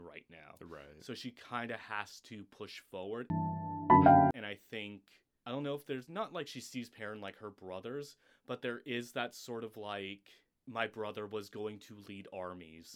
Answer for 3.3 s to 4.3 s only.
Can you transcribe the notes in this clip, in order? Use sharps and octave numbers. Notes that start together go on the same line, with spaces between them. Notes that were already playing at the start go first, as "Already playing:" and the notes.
Already playing: G2 E3 A5
F#2 D3 F#3 A5 B5
F5 G5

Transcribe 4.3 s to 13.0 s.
And I think, I don't know if there's not like she sees Perrin like her brothers, but there is that sort of like, my brother was going to lead armies.